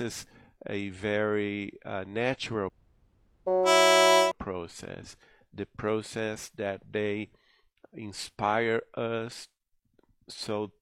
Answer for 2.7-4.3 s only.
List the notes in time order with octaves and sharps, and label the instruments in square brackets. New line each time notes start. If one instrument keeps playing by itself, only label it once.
[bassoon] F#3
[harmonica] E4